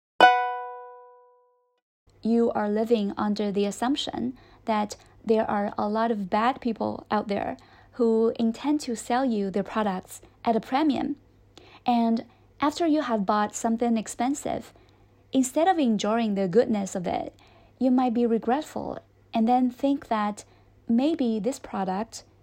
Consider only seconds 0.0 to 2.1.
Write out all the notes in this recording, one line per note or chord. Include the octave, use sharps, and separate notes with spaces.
B4 F#5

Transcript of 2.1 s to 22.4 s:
you are living under the assumption that there are a lot of bad people out there who intend to sell you their products at a premium. And after you have bought something expensive, instead of enjoying the goodness of it, you might be regretful and then think that maybe this product